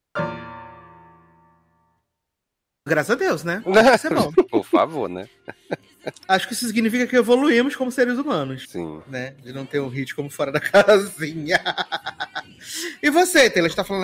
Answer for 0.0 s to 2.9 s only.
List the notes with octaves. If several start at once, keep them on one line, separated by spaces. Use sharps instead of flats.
E2 A#2 C#5 D5 D6 F6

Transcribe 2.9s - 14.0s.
graças a Deus, né? Isso é bom. Por favor, né? Acho que isso significa que evoluímos como seres humanos. Sim. né? De não ter um hit como fora da casinha. E você, Taylor, está falando